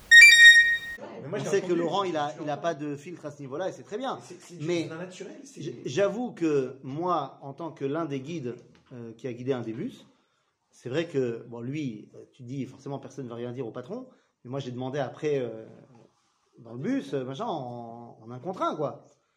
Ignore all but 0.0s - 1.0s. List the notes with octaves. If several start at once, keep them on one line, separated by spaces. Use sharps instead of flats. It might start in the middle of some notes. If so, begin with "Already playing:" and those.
A#6
D7
A#6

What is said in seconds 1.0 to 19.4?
moi, on sait que. Laurent, il a, il a pas de filtre à ce niveau-là, et c'est très bien. Mais- J'avoue que moi, en tant que l'un des guides euh, qui a guidé un des bus, c'est vrai que, bon, lui, euh, tu dis, forcément, personne ne va rien dire au patron, mais moi, j'ai demandé après, euh, dans le bus, euh, machin, en, en un contre un, quoi.